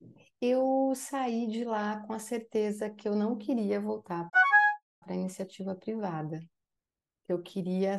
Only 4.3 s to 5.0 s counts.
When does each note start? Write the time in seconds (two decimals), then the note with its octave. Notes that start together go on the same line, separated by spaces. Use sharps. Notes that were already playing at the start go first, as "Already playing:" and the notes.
4.35 F#5
4.43 C#6
4.51 G#5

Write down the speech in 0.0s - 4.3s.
Eu saí de lá com a certeza que eu não queria voltar